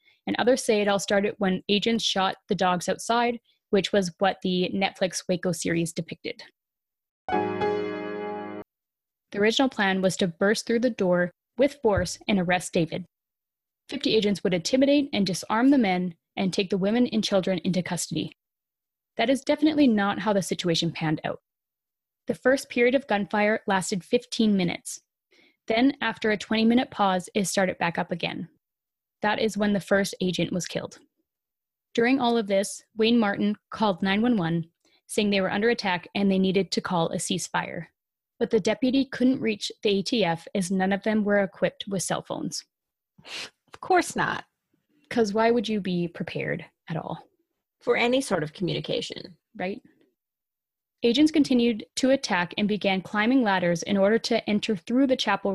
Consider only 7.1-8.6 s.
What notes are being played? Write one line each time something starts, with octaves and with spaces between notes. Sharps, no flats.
F#5
G#2 F#3 G#4 G#5
G#4 G#5